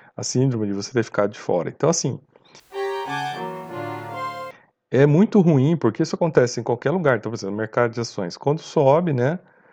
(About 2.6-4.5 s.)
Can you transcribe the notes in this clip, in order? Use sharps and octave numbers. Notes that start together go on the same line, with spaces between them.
G4 C#5 G5 A#5
C#3 F#5 G#5 A5 D6 G6
E3 F#3 A#3
A2 D3 F#3 D4 F4
C5 F5 C6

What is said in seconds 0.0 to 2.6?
a síndrome de você ter ficado de fora. Então, assim,